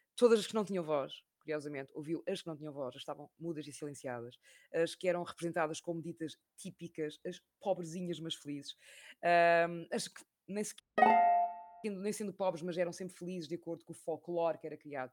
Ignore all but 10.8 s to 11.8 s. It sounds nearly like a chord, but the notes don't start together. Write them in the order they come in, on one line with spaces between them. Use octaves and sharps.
D#5 F#5 A5 F5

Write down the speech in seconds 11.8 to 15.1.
nem sendo pobres, mas eram sempre felizes de acordo com o folclore que era criado